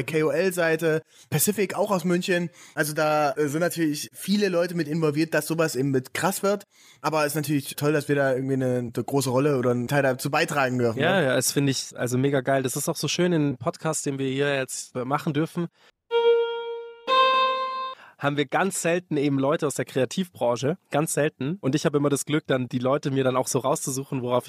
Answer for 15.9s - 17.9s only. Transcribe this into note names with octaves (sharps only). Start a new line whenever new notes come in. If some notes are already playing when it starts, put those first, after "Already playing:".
A#4
C5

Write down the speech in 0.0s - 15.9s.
KOL-Seite, Pacific auch aus München. Also da äh, sind natürlich viele Leute mit involviert, dass sowas eben mit krass wird. Aber es ist natürlich toll, dass wir da irgendwie eine, eine große Rolle oder einen Teil dazu beitragen dürfen. Ja, ne? ja, das finde ich also mega geil. Das ist auch so schön in Podcast, den wir hier jetzt machen dürfen.